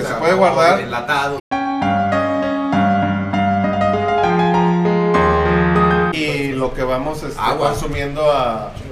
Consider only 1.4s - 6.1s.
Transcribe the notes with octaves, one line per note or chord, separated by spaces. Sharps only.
C#4 G5
G2 F5
C#4 D#5
C#4
G2 F5
G2
G2 F5
G2 D#5
F5
D#5
G#3 F5
F5
G#5
F3 G5
G#5
F3 A#5
G#3
D#2 C6
F3
G#3 D#6
G6